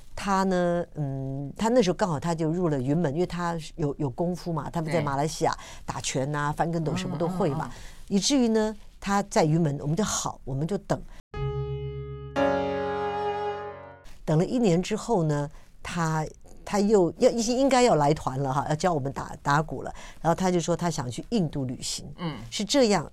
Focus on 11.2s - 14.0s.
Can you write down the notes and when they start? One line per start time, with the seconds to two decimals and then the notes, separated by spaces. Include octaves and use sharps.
11.34 C#2 C3 G#4
12.36 F#2 C#4 G#4 D5 F5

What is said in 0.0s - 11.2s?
他呢，嗯，他那时候刚好他就入了云门，因为他有有功夫嘛，他们在马来西亚打拳呐、翻跟斗什么都会嘛，以至于呢他在云门，我们就好，我们就等